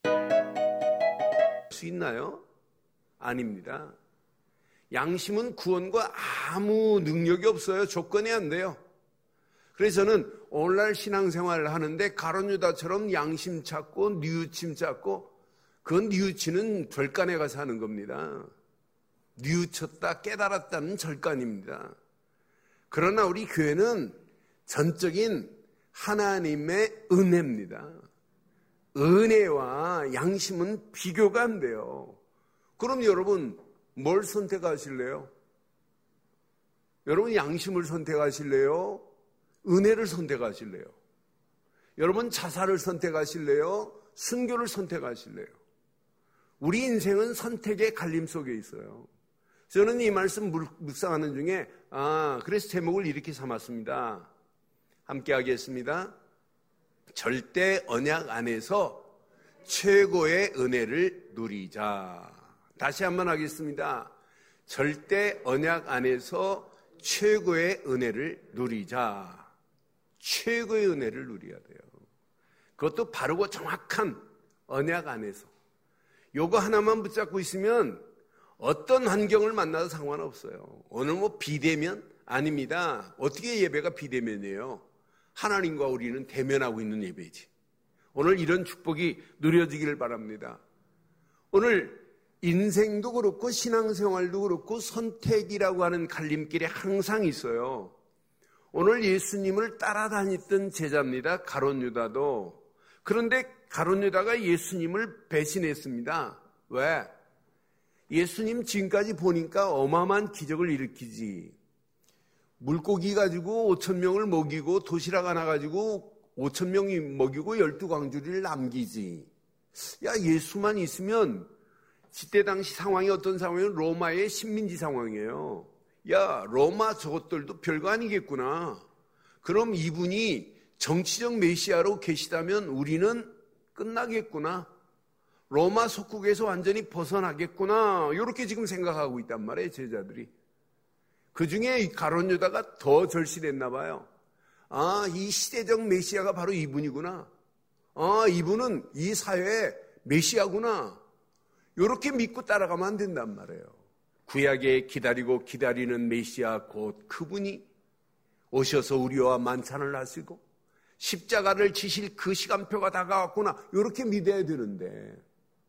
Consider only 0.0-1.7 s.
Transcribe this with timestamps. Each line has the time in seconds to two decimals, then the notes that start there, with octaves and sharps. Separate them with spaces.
0.04 B2 G#3 B3 D#4 B4 D#5
0.30 C#5 E5
0.55 D#5 F#5
0.81 D#5 F#5
1.00 E5 G#5
1.19 D#5 F#5
1.32 D#5
1.39 C#5 E5